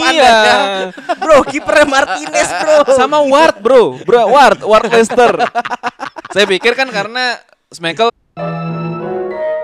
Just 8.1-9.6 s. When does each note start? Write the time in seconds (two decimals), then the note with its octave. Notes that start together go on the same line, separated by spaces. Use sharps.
8.37 E3 G#4 D5 F5 E6
8.68 A#2 A3
8.99 G#3 F4 F#4 B4 C#5
9.31 A#4 D#5 B6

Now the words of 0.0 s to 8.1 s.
match. Anda Iya. ya. bro, kipernya Martinez, Bro. Sama Ward, Bro. Bro, Ward, Ward Leicester. saya pikir kan karena Smekel